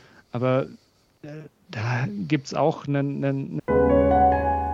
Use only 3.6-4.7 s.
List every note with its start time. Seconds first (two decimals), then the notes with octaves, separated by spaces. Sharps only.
3.68 D#2 C#3 G#3 B3 B4
3.89 C#5
4.11 F#5
4.32 G#5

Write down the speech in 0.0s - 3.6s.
Aber äh, da gibt es auch einen, einen,